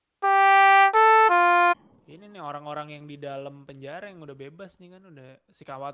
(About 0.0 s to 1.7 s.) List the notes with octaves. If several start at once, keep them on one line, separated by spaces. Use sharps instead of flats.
G4
A4
F4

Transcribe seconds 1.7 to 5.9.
ini nih orang-orang yang di dalam penjara yang udah bebas nih kan udah si Kawat